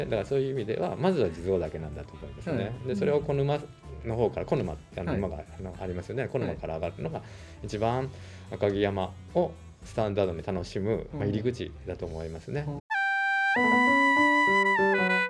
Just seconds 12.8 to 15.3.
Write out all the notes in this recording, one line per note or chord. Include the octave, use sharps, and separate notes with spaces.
A5
G5
B3 B5
A3
B3
C#4
D4
G3
B5
G3 A5
F#3 B4
B4